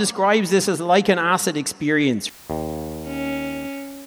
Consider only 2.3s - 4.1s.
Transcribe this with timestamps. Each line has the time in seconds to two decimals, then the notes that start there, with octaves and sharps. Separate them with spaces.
2.50 D#2
3.07 C#4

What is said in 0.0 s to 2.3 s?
describes this as like an acid experience,